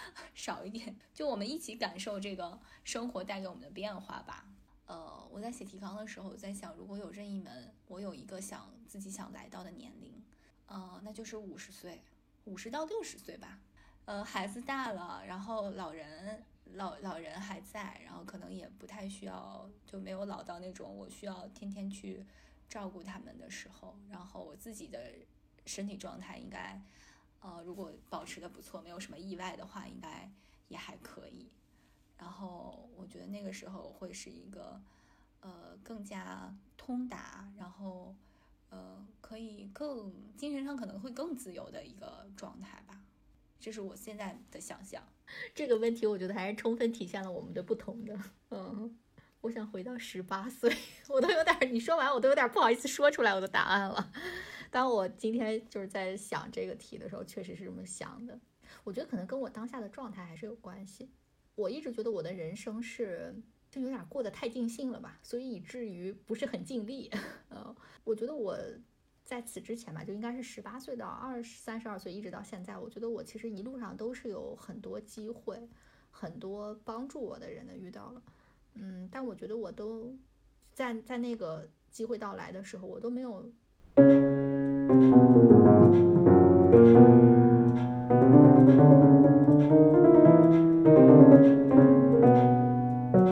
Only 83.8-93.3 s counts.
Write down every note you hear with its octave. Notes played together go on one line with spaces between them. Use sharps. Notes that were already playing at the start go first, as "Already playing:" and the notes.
C#3 C#4
C3 C4
B2 B3
A#2 A#3
G#2 G#3
G#2 G#3
F3
F3
F#2 F#3
A#2 A#3
B2 B3
B2 B3
C3 C4
D3 D4
C3 C4
C3 C4
C#3 C#4
D3 D4
C#3 C#4
C#3 C#4
C#3 C#4
D3 D4
D#3 D#4
F4
E4
D#4
E3 E4
D#3 D#4
C3 C4
D3 D4
C#3 C#4
C#3 C#4
C4
C#3 C#4
A#3
B2 B3
F#3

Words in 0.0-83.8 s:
少一点。就我们一起感受这个生活带给我们的变化吧。呃，我在写提纲的时候在想，如果有任意门，我有一个想自己想来到的年龄，呃，那就是五十岁，五十到六十岁吧。呃，孩子大了，然后老人老老人还在，然后可能也不太需要，就没有老到那种我需要天天去照顾他们的时候。然后我自己的身体状态应该，呃，如果保持的不错，没有什么意外的话，应该也还可以。然后我觉得那个时候会是一个呃更加通达，然后呃可以更精神上可能会更自由的一个状态吧。这是我现在的想象。这个问题，我觉得还是充分体现了我们的不同的。嗯，我想回到十八岁，我都有点，你说完我都有点不好意思说出来我的答案了。当我今天就是在想这个题的时候，确实是这么想的。我觉得可能跟我当下的状态还是有关系。我一直觉得我的人生是就有点过得太尽兴了吧，所以以至于不是很尽力。嗯，我觉得我。在此之前吧，就应该是十八岁到二十三十二岁，一直到现在，我觉得我其实一路上都是有很多机会，很多帮助我的人的遇到了，嗯，但我觉得我都在在那个机会到来的时候，我都没有